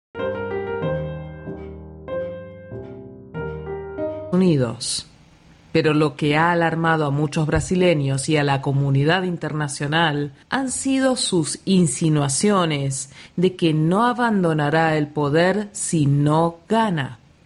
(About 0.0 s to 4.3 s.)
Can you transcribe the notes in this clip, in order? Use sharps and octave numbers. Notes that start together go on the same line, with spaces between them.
A#4
G2 G3 C5
A#4
G4
A#4
D#2 D#3 G3 C5
D#2 D#3 G3
G2 F3 C5
C2 A#2 G3
D#2 D#3 G3 A#4
G4
G2 G3 D#4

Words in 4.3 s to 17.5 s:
Unidos. Pero lo que ha alarmado a muchos brasileños y a la comunidad internacional han sido sus insinuaciones de que no abandonará el poder si no gana.